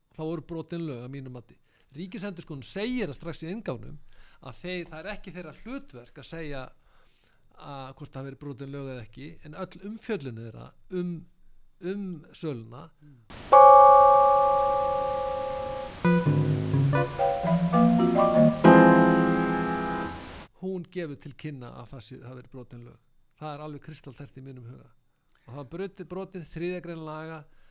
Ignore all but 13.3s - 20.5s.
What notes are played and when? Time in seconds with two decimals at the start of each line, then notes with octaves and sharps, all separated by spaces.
13.52 C5 C#5 G#5 C#6 D6
16.05 F3 B4
16.26 G#1 D3
16.74 C#3
16.93 C#3 F4 B4 D5
17.19 B4 C#5 F5 G5
17.43 E3 F3 E5 B5
17.73 F3 A#3 B4 F5 D6
17.98 C4 F4 F#4
18.15 D5 D#5 G5 B5 C#6 D6
18.34 D#3 G3 A#3 D#5
18.64 E3 F3 G#3 C4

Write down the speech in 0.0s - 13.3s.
Þá eru brotin lög að mínu mati. Ríkisendur skoðan segir að strax í ingánum að þeir, það er ekki þeirra hlutverk að segja að hvort það veri brotin lög eða ekki en öll umfjöllinu þeirra um, um söluna mm